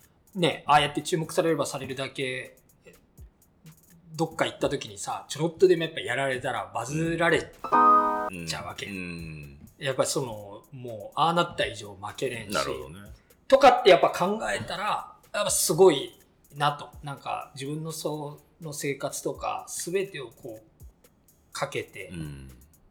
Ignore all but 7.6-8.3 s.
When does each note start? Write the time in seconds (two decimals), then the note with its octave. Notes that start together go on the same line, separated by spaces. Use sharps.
7.64 E6
7.72 G#3 B3 D#4 D#6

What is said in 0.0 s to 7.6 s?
ね、ああやって注目されればされるだけ、えどっか行った時にさ、ちょろっとでもやっぱやられたらバズられ